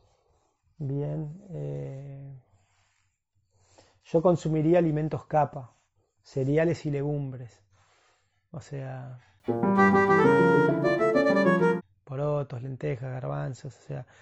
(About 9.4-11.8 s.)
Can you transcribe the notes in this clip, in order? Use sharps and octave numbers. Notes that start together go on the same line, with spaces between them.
A#2
G3
G2 G4
G3 G4
E3 G4
A4
C#3 A#4
F3
D3
E4
F4 D5
A3 E5
C#4 D5
D5
G3
D5
F3 C#5
F3 A#4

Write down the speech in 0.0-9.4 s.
Bien. Eh, yo consumiría alimentos capa, cereales y legumbres. O sea,